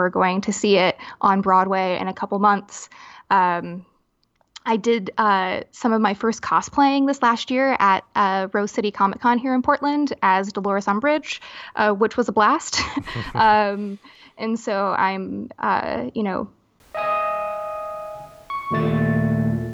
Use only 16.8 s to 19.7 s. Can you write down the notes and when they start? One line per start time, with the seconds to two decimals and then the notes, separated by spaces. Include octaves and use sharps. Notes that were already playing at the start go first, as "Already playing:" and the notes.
16.95 D#5 E5 G#5 D#6
18.50 C#6
18.71 D#2 A#2 A3 A6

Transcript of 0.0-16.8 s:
we're going to see it on Broadway in a couple months. Um, I did uh, some of my first cosplaying this last year at uh, Rose City Comic Con here in Portland as Dolores Umbridge, uh, which was a blast. um, and so I'm, uh, you know,